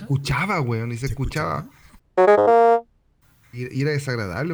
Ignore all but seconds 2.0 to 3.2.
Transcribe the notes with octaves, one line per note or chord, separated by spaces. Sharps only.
F#3
G#3
G#2
A#3